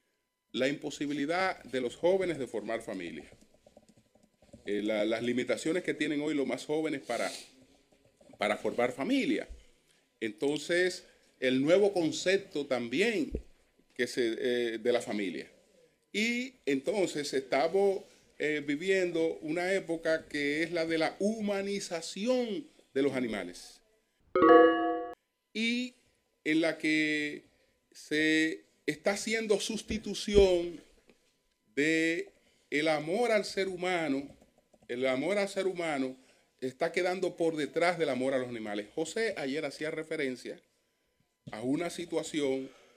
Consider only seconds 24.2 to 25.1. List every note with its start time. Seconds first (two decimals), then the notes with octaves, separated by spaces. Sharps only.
24.35 F#4
24.42 E4
24.49 B4